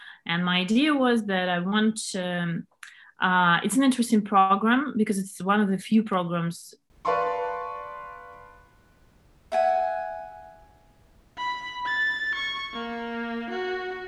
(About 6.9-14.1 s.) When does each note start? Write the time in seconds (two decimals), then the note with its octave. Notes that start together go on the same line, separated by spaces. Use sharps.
7.05 B4 D5 F5 A5 C6 C#6
9.52 E5 F#5 G#5
11.38 B5
11.85 A6
12.35 C#6
12.73 A#3
13.50 F#4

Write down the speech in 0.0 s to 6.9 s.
and my idea was that I want. Um, uh, it's an interesting program because it's one of the few programs